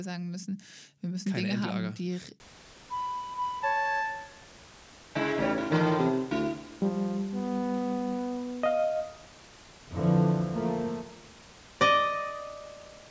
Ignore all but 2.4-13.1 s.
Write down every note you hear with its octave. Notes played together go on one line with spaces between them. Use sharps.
B5
B5
C#5 A5
C#3 G#3 E4
A1 G2 G3 C#5
A2 E4
A2 D#3 E3
C3
D2 E4
F3 G3
B3
D#5 F5
F2 D3 E3 F3
F3 A3 A#3
D5 D#5